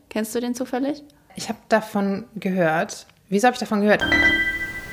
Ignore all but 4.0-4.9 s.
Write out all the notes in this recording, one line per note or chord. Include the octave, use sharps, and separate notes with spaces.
G6
B6
G6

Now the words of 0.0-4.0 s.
Kennst du den zufällig? Ich habe davon gehört. Wieso habe ich davon gehört?